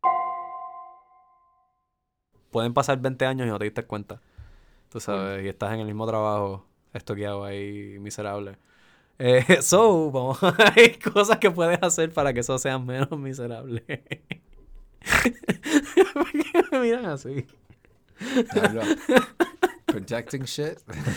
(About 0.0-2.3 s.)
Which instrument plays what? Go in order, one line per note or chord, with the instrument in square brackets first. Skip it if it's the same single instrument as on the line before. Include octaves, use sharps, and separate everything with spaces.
[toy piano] F5 F#5 C6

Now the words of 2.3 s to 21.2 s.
pueden pasar 20 años y no te diste cuenta. Tú sabes, y estás en el mismo trabajo, estoqueado ahí, miserable. Eh, so, vamos, hay cosas que puedes hacer para que eso sea menos miserable. ¿Por qué me miran así? Projecting shit.